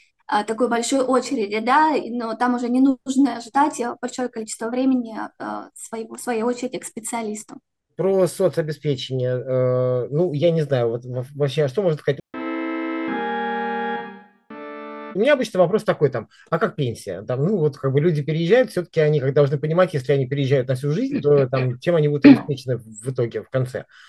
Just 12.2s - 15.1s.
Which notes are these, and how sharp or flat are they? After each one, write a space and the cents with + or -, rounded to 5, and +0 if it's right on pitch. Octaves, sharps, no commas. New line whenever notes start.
C4 +0 E4 -20 A4 +0
G3 +0 A#3 -5 G#5 +0
A3 +0 D4 +0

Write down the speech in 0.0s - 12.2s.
э, такой большой очереди, да, но там уже не нужно ждать большое количество времени своего, своей очереди к специалисту. Про соцобеспечение, э, ну, я не знаю, вот вообще, что можно сказать?